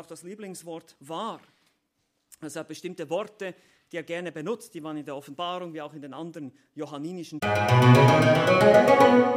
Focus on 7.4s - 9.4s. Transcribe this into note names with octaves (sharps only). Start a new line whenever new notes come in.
G#2
G#2
B2
B2
C#3
D#3
D#3
E3
F#3
G#3
B3
C#4
B3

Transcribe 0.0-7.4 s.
auch das Lieblingswort wahr. Also er hat bestimmte Worte, die er gerne benutzt, die man in der Offenbarung wie auch in den anderen johanninischen